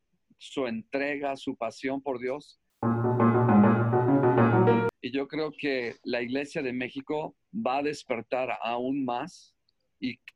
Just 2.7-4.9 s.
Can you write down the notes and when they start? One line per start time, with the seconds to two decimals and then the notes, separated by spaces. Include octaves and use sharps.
2.83 A#2
3.04 B2
3.20 A#2
3.34 B2
3.49 G#2
3.63 A#2
3.93 B2
4.08 C#3
4.23 B2
4.37 A#2
4.53 F#3
4.67 A#3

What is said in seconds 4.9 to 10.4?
Y yo creo que la Iglesia de México va a despertar aún más y